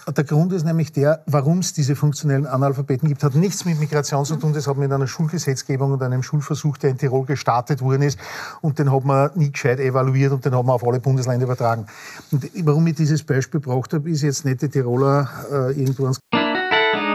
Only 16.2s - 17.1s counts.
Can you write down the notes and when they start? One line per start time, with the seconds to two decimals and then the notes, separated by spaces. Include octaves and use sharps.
16.33 A#3 D4 E4
16.55 F#4
16.71 E4 A4 F#5
16.93 G#3 D4 D#4